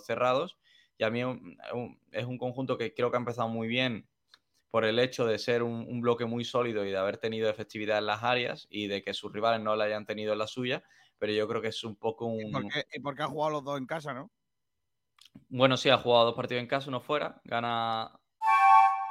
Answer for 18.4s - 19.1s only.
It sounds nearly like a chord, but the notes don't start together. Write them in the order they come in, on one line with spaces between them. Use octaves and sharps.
A5 G5 C#6